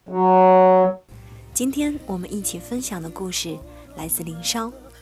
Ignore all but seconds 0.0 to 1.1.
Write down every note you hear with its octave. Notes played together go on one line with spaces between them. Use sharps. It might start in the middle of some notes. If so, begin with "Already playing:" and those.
F#3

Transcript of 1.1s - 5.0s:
今天我们一起分享的故事来自林梢。